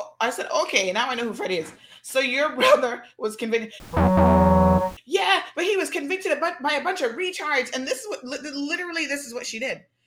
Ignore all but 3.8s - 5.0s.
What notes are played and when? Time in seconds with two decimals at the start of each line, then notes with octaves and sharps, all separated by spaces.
3.92 E3
3.97 E2 F#3
4.17 E2
4.79 F#3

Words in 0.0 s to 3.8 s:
I said, okay, now I know who Fred is. So your brother was convicted.